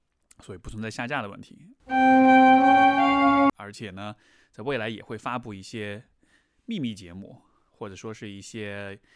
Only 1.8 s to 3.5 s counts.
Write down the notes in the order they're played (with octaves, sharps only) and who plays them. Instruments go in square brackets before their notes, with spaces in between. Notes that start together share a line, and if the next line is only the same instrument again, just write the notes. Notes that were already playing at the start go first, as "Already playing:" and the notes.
[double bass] C4 [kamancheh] G5
[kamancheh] G5
[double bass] C#4 [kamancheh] G5
[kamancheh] F5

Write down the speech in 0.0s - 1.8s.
所以不存在下架的问题。